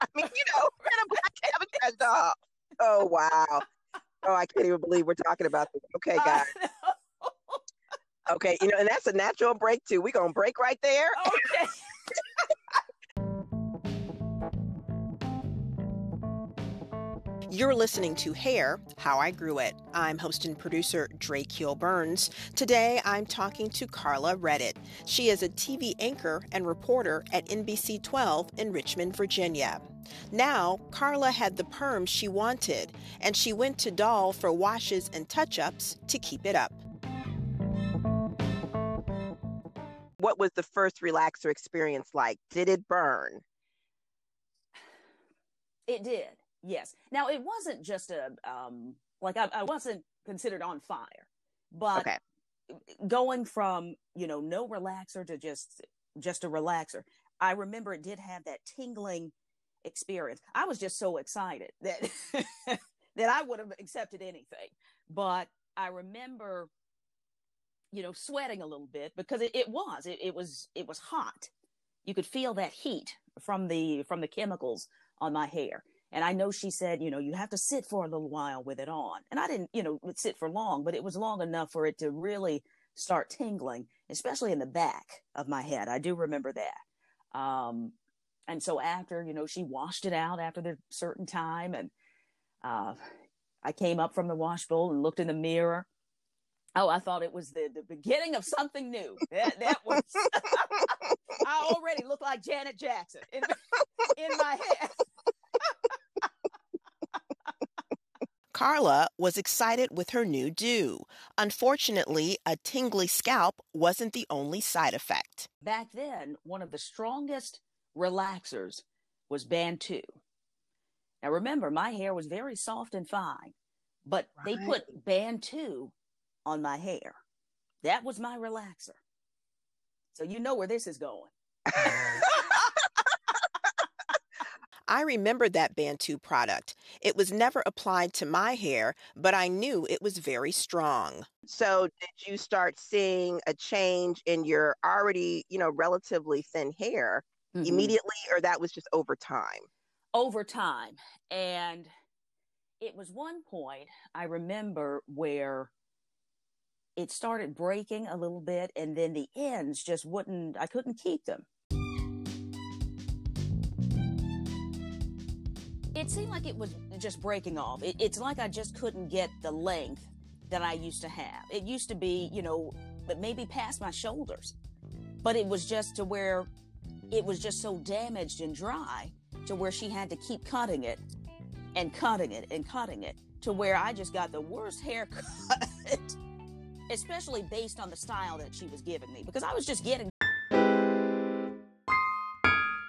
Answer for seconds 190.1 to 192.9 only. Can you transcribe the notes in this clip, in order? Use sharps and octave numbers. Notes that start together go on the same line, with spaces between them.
A6
G#3 C4 E4 G4 B4
C6 D#6 C7
D#6 F6 G#6 C#7 D7